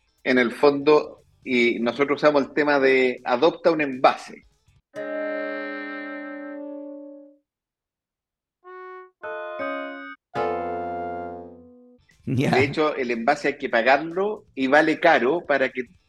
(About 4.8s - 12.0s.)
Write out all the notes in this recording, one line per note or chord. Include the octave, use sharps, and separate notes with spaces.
G#3 C4 D4 C#5
F#4
F4 A4 D#5 F#6
C#4 D#6 G6 C#7
F2 B3 F4 A4 B4 D5 F5 G#5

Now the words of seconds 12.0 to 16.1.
De hecho, el envase hay que pagarlo y vale caro para que...